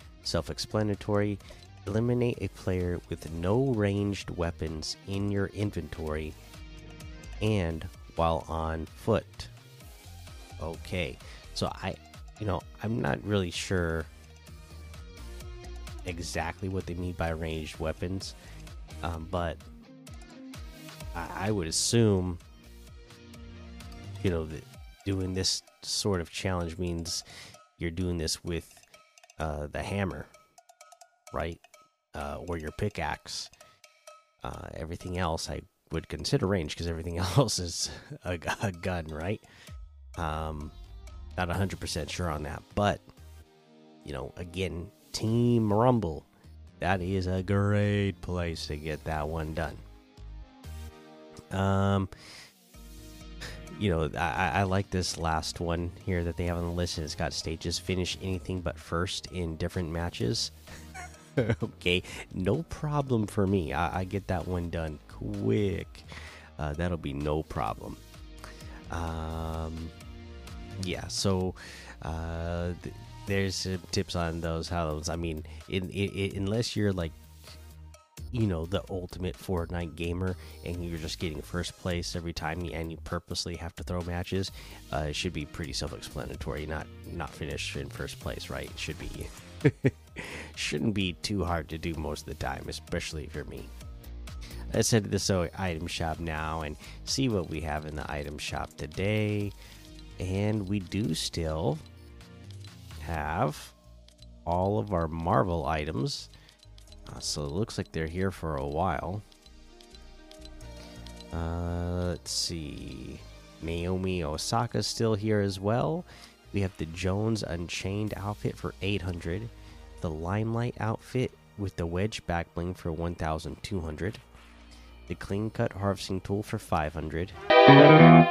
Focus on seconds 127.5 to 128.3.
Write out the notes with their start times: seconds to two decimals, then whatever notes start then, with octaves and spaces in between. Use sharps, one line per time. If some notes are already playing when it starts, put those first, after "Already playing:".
Already playing: E4 G4 B4 D#5 G5
127.68 C#3
127.79 D3
127.89 D#3
127.99 E2 E3 F4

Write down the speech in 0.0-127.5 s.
self explanatory. Eliminate a player with no ranged weapons in your inventory and while on foot. Okay, so I, you know, I'm not really sure exactly what they mean by ranged weapons, um, but I, would assume, you know, that doing this sort of challenge means you're doing this with uh, the hammer, right? Uh, or your pickaxe. Uh, everything else I would consider range because everything else is a, a, gun, right? Um, not 100% sure on that, but you know, again, Team Rumble, that is a great place to get that one done. Um, you know, I, I like this last one here that they have on the list. And it's got stages finish anything but first in different matches. okay, no problem for me. I, I, get that one done quick. Uh, that'll be no problem. Um, yeah. So, uh, th there's uh, tips on those. How those? I mean, in, in, in, unless you're like you know the ultimate Fortnite gamer and you're just getting first place every time and you purposely have to throw matches, uh, it should be pretty self-explanatory. Not not finish in first place, right? It should be shouldn't be too hard to do most of the time, especially if you're me. Let's head to this item shop now and see what we have in the item shop today. And we do still have all of our Marvel items uh, so it looks like they're here for a while. Uh, let's see. Naomi Osaka's still here as well. We have the Jones Unchained outfit for 800. The Limelight outfit with the wedge back bling for 1200. The Clean Cut Harvesting Tool for 500.